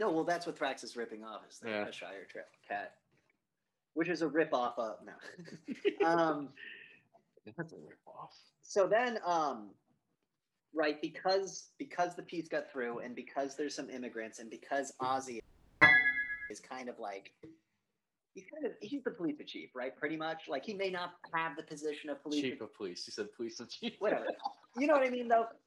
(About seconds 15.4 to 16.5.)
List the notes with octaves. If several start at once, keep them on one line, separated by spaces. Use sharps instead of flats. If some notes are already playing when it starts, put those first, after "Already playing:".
G#6 B6 C7